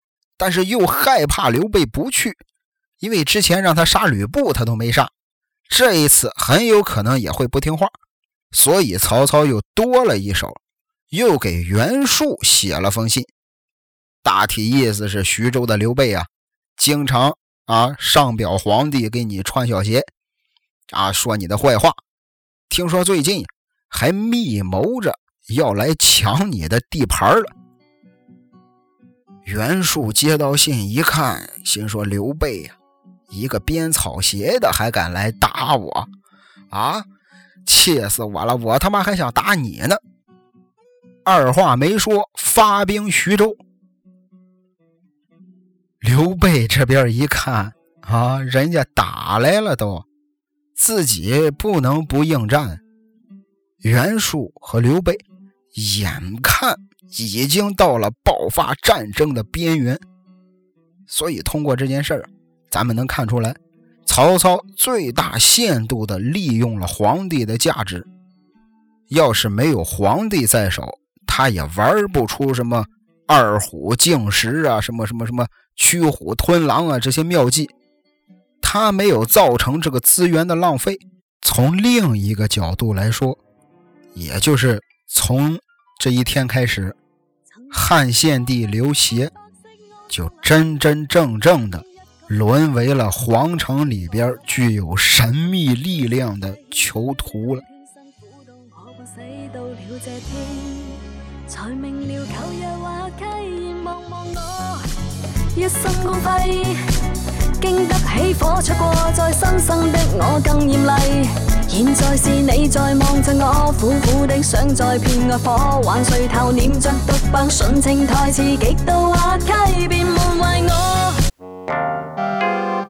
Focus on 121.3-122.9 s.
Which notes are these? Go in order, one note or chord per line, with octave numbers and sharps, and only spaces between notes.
F#2
D#2 C3 D4 F5
G3 E5 F5
B3 F4 G#4 C5